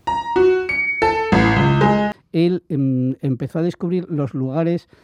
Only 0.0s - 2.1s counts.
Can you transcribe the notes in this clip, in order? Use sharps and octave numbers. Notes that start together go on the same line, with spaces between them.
A#5
F#4
C#7
A4
A1
C#2
G#3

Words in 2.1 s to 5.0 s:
él em, empezó a descubrir los lugares